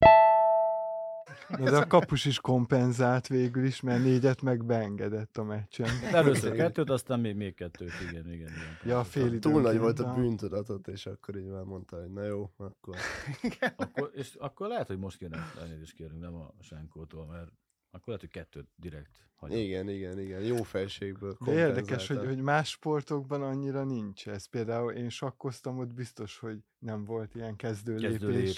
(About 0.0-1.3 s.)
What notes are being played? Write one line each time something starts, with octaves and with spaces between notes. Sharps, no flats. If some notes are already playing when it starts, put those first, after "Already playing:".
E5 A5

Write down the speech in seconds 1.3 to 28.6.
De a kapus is kompenzált végül is, mert négyet meg beengedett a meccsen. Először kettőt, aztán még, még kettőt, igen, igen. igen. Ja, a fél Túl nagy volt a bűntudatot, és akkor így már mondta, hogy na jó, akkor Akkor, és akkor lehet, hogy most kéne elnézést kérünk, nem a Senkótól, mert akkor lehet, hogy kettőt direkt hagyunk. igen, igen, igen, jó felségből De érdekes, hogy, hogy más sportokban annyira nincs ez. Például én sakkoztam, ott biztos, hogy nem volt ilyen kezdő, Kezdő lépés.